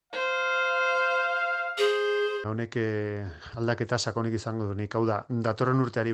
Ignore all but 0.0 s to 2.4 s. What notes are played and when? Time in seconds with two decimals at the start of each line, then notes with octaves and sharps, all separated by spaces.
0.13 C5 F5
1.78 G#4 C5